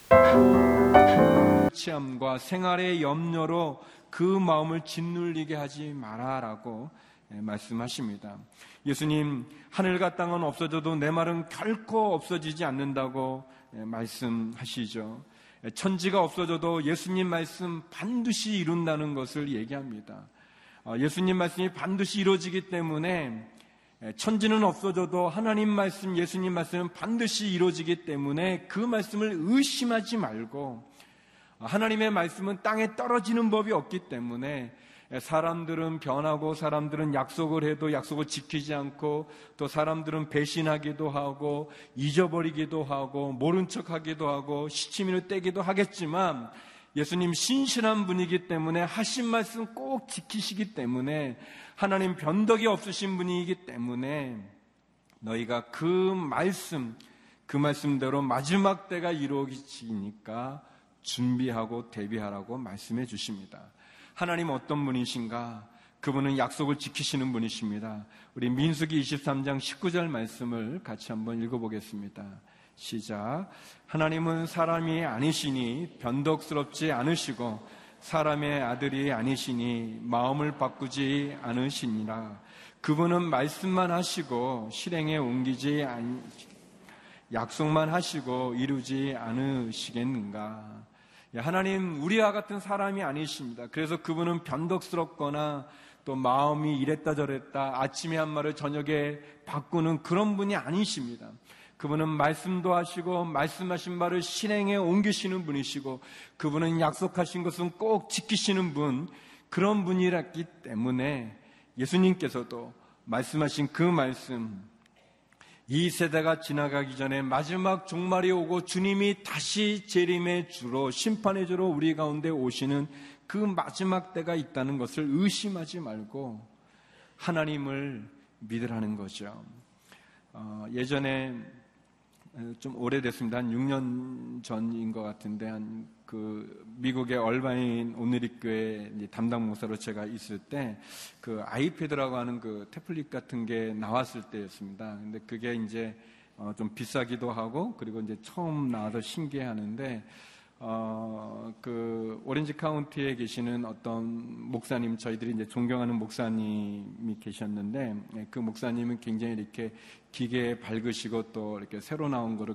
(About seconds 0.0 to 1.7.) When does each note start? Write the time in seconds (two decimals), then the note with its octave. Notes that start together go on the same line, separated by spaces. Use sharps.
0.11 E2 C5 E5
0.32 B2 G3 B3
0.54 E2
0.73 B2 G3 B3
0.94 G2 D5 F#5
1.16 E3 A3 C4
1.36 G2